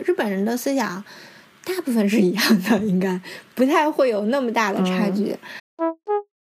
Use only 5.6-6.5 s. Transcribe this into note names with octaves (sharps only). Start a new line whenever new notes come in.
E4
G#4